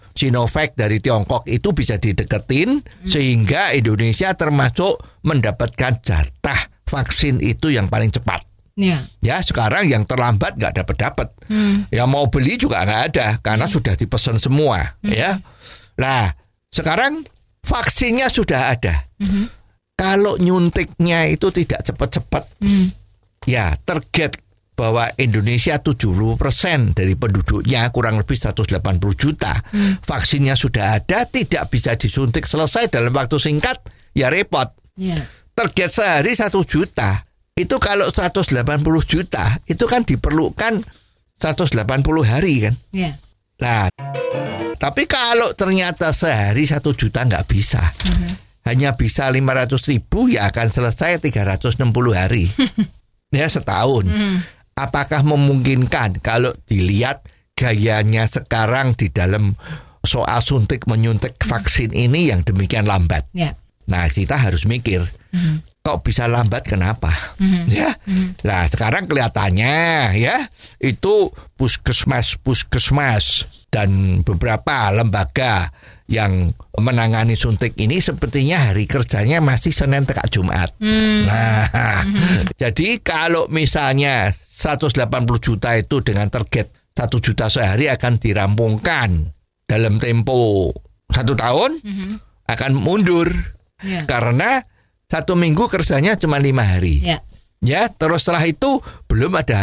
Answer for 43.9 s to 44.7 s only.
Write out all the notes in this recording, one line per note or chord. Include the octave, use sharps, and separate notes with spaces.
C#3
E4 B4 C5
E2 C#3 D4
E2 G2 A3
E4 A#4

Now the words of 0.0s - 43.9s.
Sinovac dari Tiongkok itu bisa dideketin sehingga Indonesia termasuk mendapatkan jatah vaksin itu yang paling cepat. Ya. Ya sekarang yang terlambat nggak dapat dapat. Yang mau beli juga nggak ada karena sudah dipesan semua. Ya. Nah sekarang vaksinnya sudah ada. Kalau nyuntiknya itu tidak cepat-cepat, ya target bahwa Indonesia 70% dari penduduknya kurang lebih 180 juta. Vaksinnya sudah ada, tidak bisa disuntik selesai dalam waktu singkat, ya repot. Ya. Target sehari 1 juta. Itu kalau 180 juta, itu kan diperlukan 180 hari kan. Ya. Nah,